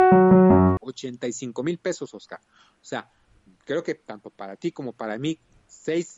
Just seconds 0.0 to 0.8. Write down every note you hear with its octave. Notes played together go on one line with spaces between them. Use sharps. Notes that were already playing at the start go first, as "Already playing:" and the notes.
Already playing: F#4
F#3
F#3
F#2